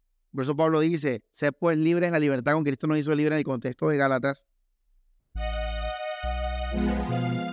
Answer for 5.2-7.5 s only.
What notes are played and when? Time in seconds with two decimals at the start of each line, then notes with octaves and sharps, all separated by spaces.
5.35 A1 D#5 F#5
6.23 B1
6.70 F3 G#3 B3
7.08 B2 F5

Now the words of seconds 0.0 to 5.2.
por eso Pablo dice, sé pues libre en la libertad con Cristo nos hizo libre en el contexto de Gálatas.